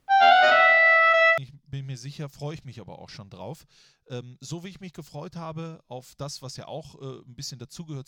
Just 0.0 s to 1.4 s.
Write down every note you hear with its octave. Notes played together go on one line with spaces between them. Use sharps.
G5
F5
F#5
D#5
E5
E5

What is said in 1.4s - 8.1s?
ich, bin mir sicher, freue ich mich aber auch schon drauf. Ähm, so wie ich mich gefreut habe auf das, was ja auch äh, ein bisschen dazugehört